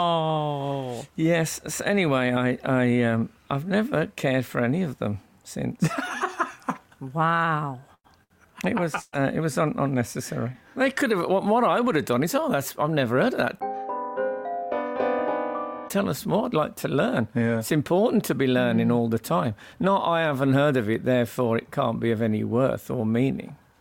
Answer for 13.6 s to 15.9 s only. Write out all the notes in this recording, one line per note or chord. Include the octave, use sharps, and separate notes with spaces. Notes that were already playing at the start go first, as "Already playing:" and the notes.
G#3 C4 G5
B3 D4 B5
G#3 C4 C5
F5
B3 D4 B4
C4
B3 D4 F5
D#4
B3 D4 G#5
D6
D4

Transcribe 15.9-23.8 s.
Tell us more. I'd like to learn. Yeah. It's important to be learning all the time. Not I haven't heard of it, therefore it can't be of any worth or meaning.